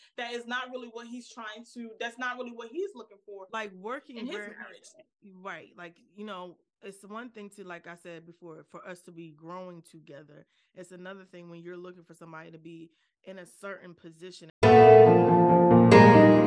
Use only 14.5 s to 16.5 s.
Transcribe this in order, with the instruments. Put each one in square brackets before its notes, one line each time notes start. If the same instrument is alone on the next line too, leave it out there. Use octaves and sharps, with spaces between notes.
[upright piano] A#2 [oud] A3 B3
[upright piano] A#3
F3
F3
F3
A#2
[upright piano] G3 [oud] G#3 A#3
[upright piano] D#4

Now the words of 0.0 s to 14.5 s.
that is not really what he's trying to. That's not really what he's looking for. Like working in his marriage, right? Like you know, it's one thing to like i said before for us to be growing together. It's another thing when you're looking for somebody to be in a certain position